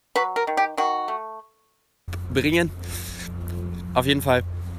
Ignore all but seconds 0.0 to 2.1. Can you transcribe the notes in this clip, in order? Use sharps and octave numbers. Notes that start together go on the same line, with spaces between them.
F#3 B4
A#4
D#3
G4
D#3 F#4
A3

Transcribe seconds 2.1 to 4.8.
bringen. Auf jeden Fall,